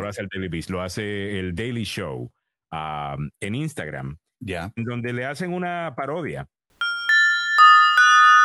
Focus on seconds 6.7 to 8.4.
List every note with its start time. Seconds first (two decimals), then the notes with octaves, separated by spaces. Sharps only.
6.81 F6
7.09 A6
7.58 D#6
7.97 F#6